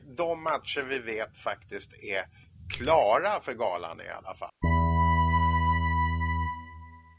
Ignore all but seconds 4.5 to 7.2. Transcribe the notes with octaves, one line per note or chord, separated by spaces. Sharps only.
E2 B5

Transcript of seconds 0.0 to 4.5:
de matcher vi vet faktiskt är klara för galan i alla fall.